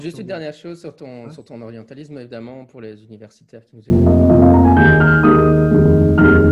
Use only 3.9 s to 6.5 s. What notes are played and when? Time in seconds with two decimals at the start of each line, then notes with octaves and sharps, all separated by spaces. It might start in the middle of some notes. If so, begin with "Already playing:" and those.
Already playing: F1 F2 C3 F3 A#3
4.06 D#5
4.29 F1 F2 C3 F3 A#3 D#5
4.41 F5
4.53 A#5
4.65 G#5
4.76 D#2 D#3 G#3 G6
5.00 F6
5.23 D#2 D#3 G#3 D#6
5.71 F1 D#2 D#3 G#3
6.18 F1 D#2 D#3 G#3 F6